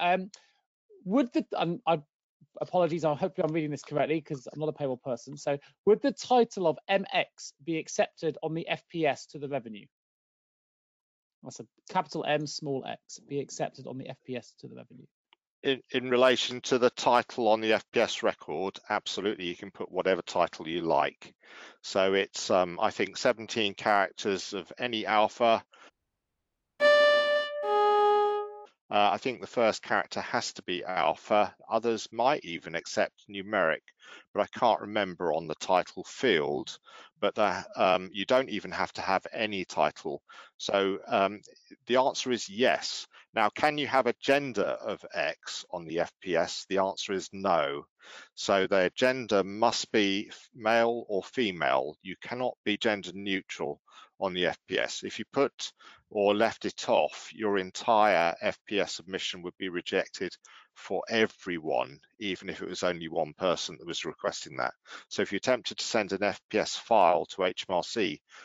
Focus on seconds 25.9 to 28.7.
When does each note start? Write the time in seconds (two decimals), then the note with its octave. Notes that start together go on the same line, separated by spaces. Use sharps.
26.82 D5
27.65 G#4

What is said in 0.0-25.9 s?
Um, would the um, I, apologies, I hope I'm reading this correctly because I'm not a payroll person. So, would the title of MX be accepted on the FPS to the revenue? That's a capital M, small x, be accepted on the FPS to the revenue. In, in, relation to the title on the FPS record, absolutely, you can put whatever title you like. So it's, um, I think, 17 characters of any alpha.